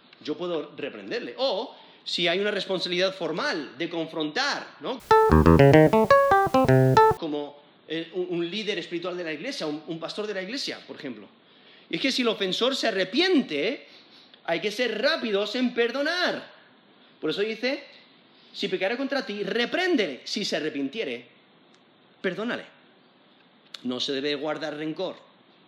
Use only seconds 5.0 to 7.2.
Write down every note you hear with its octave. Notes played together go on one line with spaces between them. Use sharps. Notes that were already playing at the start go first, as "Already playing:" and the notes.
A4
D#2
E2
C#3
D#3
A3
C#5
G4
C4
C3
A4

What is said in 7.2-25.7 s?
Como eh, un, líder espiritual de la iglesia, un pastor de la iglesia, por ejemplo. Y es que si el ofensor se arrepiente, hay que ser rápidos en perdonar. Por eso dice, si pecare contra ti, repréndele. Si se arrepintiere, perdónale. No se debe guardar rencor.